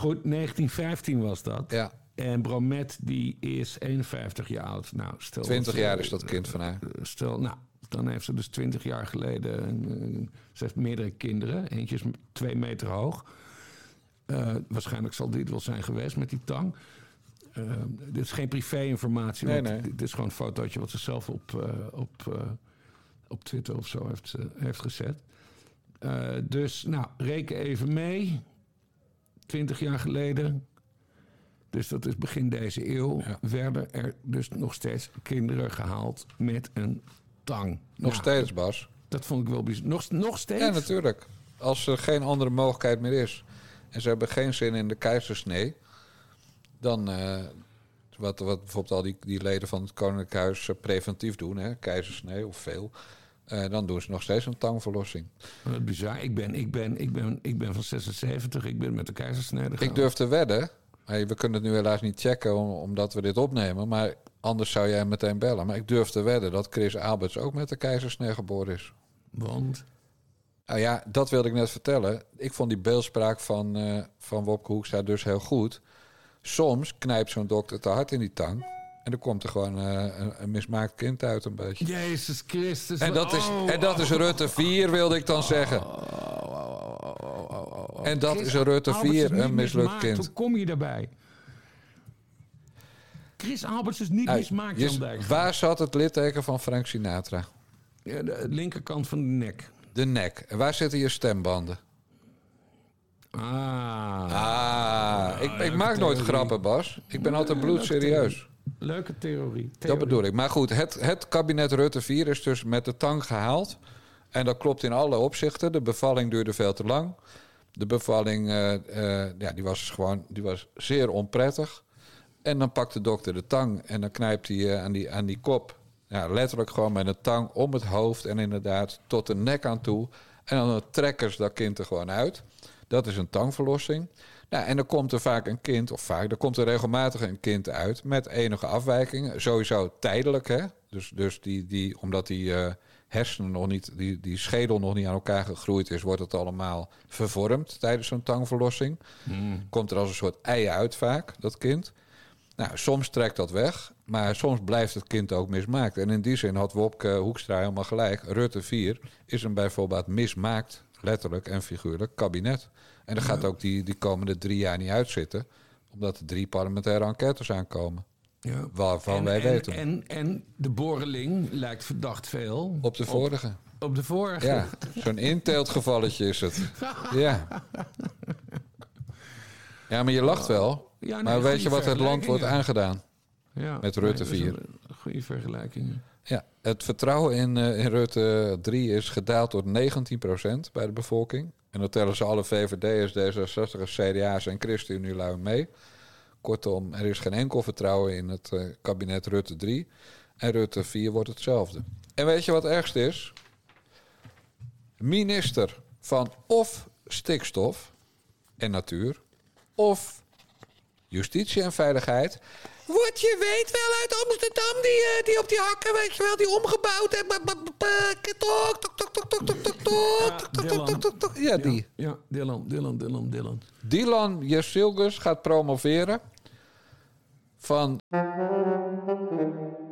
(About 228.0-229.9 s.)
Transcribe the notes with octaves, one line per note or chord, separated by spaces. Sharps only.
F3
F#3
G3
F#3
G3
E3
D#3